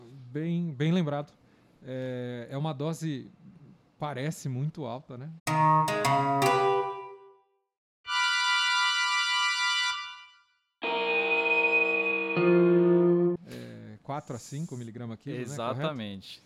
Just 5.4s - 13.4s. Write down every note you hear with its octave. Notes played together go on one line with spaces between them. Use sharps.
D#3
G#3
C#3
G4 B4
B5 D6 F6 F#6
E4 A#4 D#7
F3